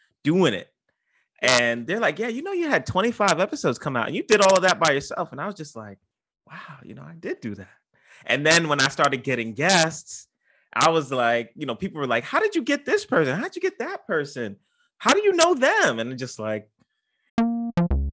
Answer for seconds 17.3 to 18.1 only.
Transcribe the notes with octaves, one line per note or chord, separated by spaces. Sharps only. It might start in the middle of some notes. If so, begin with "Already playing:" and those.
A#3
F3
C#2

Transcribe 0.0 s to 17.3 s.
doing it. And they're like, yeah, you know, you had 25 episodes come out and you did all of that by yourself. And I was just like, wow, you know, I did do that. And then when I started getting guests, I was like, you know, people were like, how did you get this person? How'd you get that person? How do you know them? And just like,